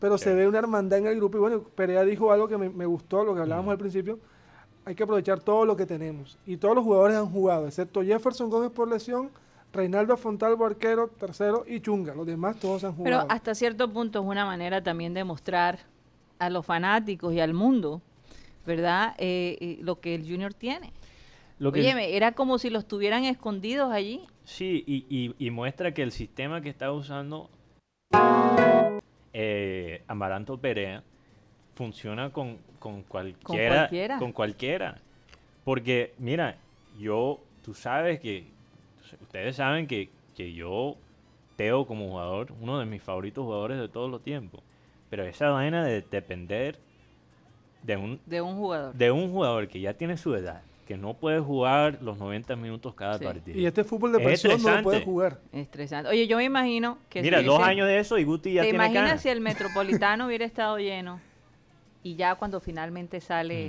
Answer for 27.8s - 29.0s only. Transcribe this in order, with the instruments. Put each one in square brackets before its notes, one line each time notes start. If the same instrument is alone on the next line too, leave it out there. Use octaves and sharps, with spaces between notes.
[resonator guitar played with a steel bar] G#2 G#5 [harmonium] B2 A#3 F#4 [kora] G#3
[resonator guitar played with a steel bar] E3 E5 [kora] B4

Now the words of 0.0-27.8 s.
Pero se ve una hermandad en el grupo y bueno, Perea dijo algo que me, gustó, lo que hablábamos al principio, hay que aprovechar todo lo que tenemos. Y todos los jugadores han jugado, excepto Jefferson Gómez por lesión, Reinaldo Fontalvo, arquero, tercero, y Chunga. Los demás todos han jugado. Pero hasta cierto punto es una manera también de mostrar a los fanáticos y al mundo, ¿verdad? Eh, eh, lo que el Junior tiene. Lo que era como si los tuvieran escondidos allí. Sí, y, muestra que el sistema que está usando